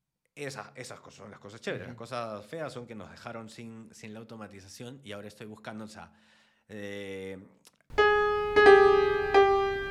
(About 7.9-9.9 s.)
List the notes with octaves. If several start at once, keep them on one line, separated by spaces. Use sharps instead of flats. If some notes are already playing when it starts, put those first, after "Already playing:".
G#4
G#4
G4
G4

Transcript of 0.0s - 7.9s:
Esas, esas cosas son las cosas chéveres. Las cosas feas son que nos dejaron sin, sin la automatización y ahora estoy buscando, o sea, eh,